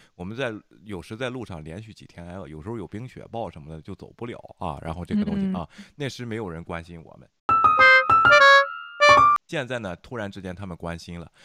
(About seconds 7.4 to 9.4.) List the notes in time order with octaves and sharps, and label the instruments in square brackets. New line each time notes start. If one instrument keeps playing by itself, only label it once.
[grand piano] E6
D#6
[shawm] C5 [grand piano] D#6
[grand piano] E6
F6
[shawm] D5
C#5
D5
[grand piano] C#6
D6